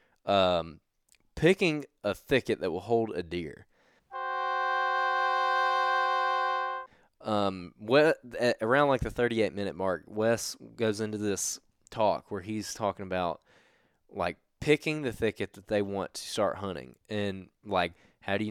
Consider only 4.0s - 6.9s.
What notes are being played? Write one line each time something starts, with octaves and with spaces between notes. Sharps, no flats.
F#4 C5 G5